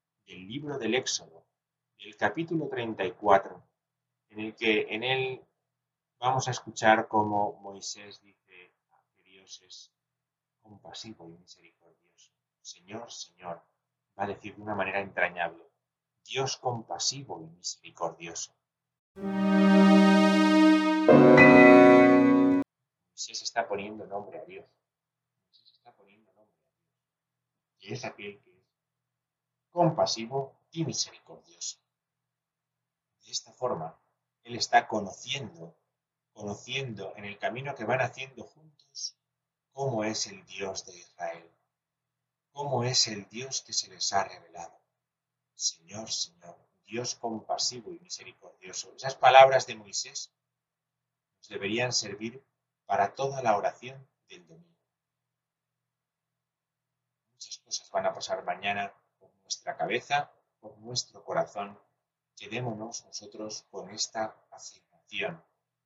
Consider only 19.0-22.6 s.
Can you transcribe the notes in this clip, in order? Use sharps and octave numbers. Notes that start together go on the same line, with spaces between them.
G3 D#4
B2 D3 B3 C5
F#2 B6 D#7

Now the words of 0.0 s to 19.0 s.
el libro del Éxodo, el capítulo 34, en el que en él vamos a escuchar cómo Moisés dice que Dios es compasivo y misericordioso. Señor, Señor, va a decir de una manera entrañable, Dios compasivo y misericordioso.